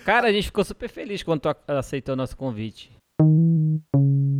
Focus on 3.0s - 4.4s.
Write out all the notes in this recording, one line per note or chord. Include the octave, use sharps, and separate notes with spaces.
D#3
E3
D#3
C#3